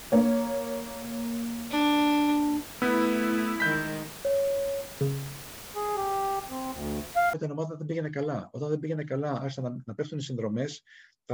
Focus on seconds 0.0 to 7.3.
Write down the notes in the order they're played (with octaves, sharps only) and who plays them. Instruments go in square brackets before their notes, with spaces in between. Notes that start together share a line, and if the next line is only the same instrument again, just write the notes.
[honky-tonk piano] A#3 C#5
[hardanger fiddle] D4
[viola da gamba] A3 [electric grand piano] B3 [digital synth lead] E4
[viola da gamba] D#3 G#3 [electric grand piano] G6 B6
[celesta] C#5
[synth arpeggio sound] C#3
[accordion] G#4
G4
C4
D2
F5